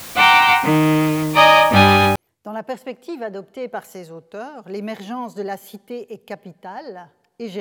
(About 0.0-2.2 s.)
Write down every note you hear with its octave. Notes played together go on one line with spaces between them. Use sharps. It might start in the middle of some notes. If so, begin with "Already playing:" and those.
F#5 G5 A#5 C6 D6 E6
D#3
D5 D#5 G#5 A#5 D#6
G2 G3 G#5 D#6